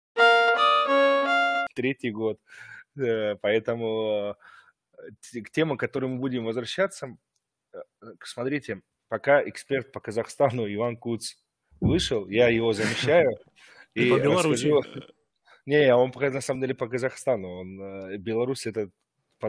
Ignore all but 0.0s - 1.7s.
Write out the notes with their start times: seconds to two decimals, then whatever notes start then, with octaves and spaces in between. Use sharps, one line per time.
0.17 A#4 F5
0.55 D5 D#6
0.87 C#4 C#5
1.27 F5